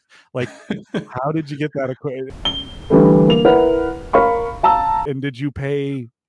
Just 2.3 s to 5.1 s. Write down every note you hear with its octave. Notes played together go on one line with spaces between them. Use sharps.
G7
D3 E3 G3 A3
A#3 F7
E4 A#4 B4 F#5
A#4 F5 B5 C#6
F5 A5 A#5 E6